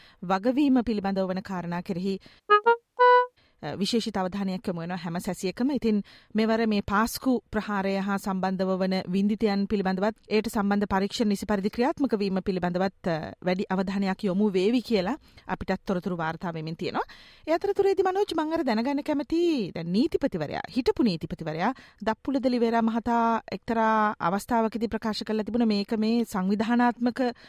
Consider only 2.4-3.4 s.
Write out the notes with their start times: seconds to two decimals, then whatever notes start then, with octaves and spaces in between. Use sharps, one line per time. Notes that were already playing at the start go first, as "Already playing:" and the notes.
2.50 G#4
2.66 A#4
3.00 B4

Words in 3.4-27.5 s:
විශේෂිත අවධානයක් යොමු වෙනවා හැම සැසියකම. ඉතින් මෙවර මේ පාස්කු ප්‍රහාරය හා සම්බන්ධව වන වින්දිතයන් පිළිබඳවත් ඒට සම්බන්ධ පරීක්ෂණ නිසි පරිදි ක්‍රියාත්මක වීම පිළිබඳවත් වැඩි අවධානයක් යොමු වේවි කියලා අපිටත් තොරතුරු වාර්තා වෙමින් තියෙනවා. ඒ අතරතුරේදී මනෝජ් මං අර දැනගන්න කැමති දැන් නීතිපතිවරයා හිටපු නීතිපතිවරයා දප්පුල දෙලිවේරා මහතා එක්තරා අවස්ථාවකදී ප්‍රකාශ කළා තිබුණ මේක මේ සංවිධානාත්මක